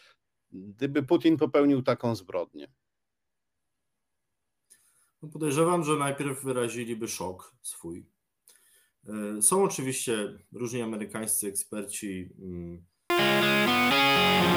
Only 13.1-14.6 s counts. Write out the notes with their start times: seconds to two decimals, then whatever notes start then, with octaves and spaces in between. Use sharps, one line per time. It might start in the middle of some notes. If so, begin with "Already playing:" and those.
Already playing: F4
13.19 G#3
13.42 G#3
13.68 B3
13.91 C#4 G#4
14.16 F#2
14.41 F3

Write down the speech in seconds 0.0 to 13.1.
gdyby Putin popełnił taką zbrodnię? No podejrzewam, że najpierw wyraziliby szok swój. E, są oczywiście różni amerykańscy eksperci, mm,